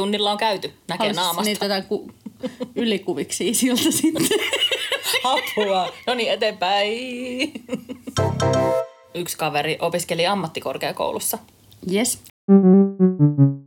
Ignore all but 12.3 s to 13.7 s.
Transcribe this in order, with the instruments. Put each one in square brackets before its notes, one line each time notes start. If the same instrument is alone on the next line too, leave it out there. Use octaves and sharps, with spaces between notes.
[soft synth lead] G3
F#3
G3
F#3
D3
C#3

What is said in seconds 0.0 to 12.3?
tunnilla on käyty, näkee Haluaisi naamasta. niitä jotain ku, ylikuviksi siltä sitten. Apua. No niin, eteenpäin. Yksi kaveri opiskeli ammattikorkeakoulussa. Yes.